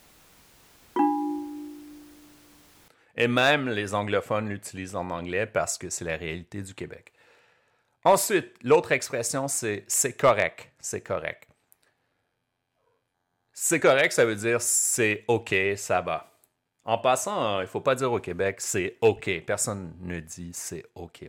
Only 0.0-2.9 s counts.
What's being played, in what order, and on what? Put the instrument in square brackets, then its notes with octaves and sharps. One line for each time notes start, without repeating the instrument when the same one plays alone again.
[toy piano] D4 F4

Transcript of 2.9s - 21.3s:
Et même les anglophones l'utilisent en anglais parce que c'est la réalité du Québec. Ensuite, l'autre expression, c'est c'est correct. C'est correct. C'est correct, ça veut dire c'est OK, ça va. En passant, il ne faut pas dire au Québec c'est OK. Personne ne dit c'est OK.